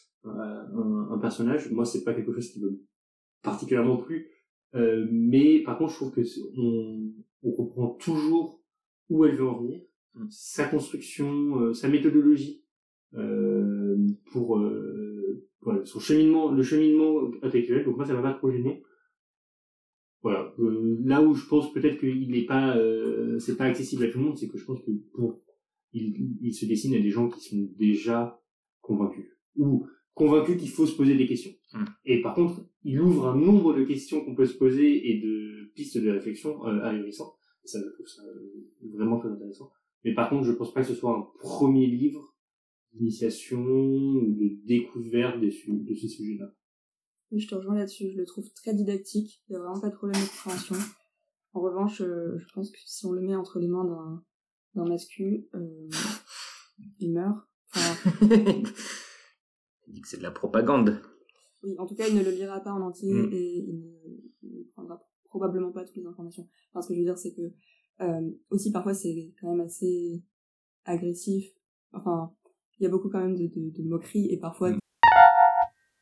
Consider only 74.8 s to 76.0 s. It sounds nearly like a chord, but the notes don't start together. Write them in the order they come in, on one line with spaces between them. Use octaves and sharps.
A#5 A5 F#5 F5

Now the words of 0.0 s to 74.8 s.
un personnage. Moi, c'est pas quelque chose qui me particulièrement plu. Euh, mais par contre, je trouve que on, on comprend toujours où elle veut en venir, Mm. sa construction, euh, sa méthodologie euh, pour euh, voilà, son cheminement, le cheminement intellectuel. Donc moi, ça m'a pas trop gêné. Voilà. Euh, là où je pense peut-être qu'il n'est pas, euh, c'est pas accessible à tout le monde, c'est que je pense que pour il, il se dessine à des gens qui sont déjà convaincus ou convaincus qu'il faut se poser des questions. Mm. Et par contre, il ouvre un nombre de questions qu'on peut se poser et de pistes de réflexion euh, ahurissantes. Et ça, je trouve ça euh, vraiment très intéressant. Mais par contre, je pense pas que ce soit un premier livre d'initiation ou de découverte des su- de ces sujets-là. Oui, je te rejoins là-dessus. Je le trouve très didactique. Il y a vraiment pas de problème de compréhension. En revanche, euh, je pense que si on le met entre les mains d'un d'un mascu, euh, il meurt. Enfin, Il dit que c'est de la propagande. oui, en tout cas, il ne le lira pas en entier Mm. et il ne, prendra probablement pas toutes les informations. Enfin, ce que je veux dire, c'est que euh, aussi parfois c'est quand même assez agressif. Enfin, il y a beaucoup quand même de, de, de moquerie et parfois Mm.